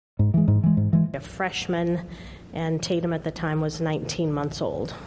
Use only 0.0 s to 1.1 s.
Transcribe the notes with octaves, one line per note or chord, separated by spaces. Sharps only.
G#2
E3 G#3
G#2
E3 G#3
G#2
E3 G#3